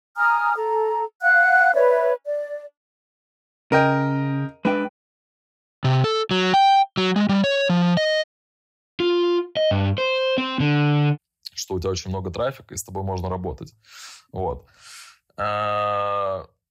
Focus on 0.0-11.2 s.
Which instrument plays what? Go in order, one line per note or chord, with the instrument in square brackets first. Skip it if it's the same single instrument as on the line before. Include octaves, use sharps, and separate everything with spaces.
[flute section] G#5 A#5 D#6 F6
A4 A#5
F5 F#5 F#6
B4 C#5 D5 E5
D5
[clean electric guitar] C#3 [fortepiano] A#4 D#5 G5
[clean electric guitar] G#3 D4 G5 [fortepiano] B4
[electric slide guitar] C3
A4
F#3
G5
F#3
G#3
G3
C#5
F3
D#5
F4
D#5
G2
C5
C4
D3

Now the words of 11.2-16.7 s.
что у тебя очень много трафика, и с тобой можно работать. Вот. А,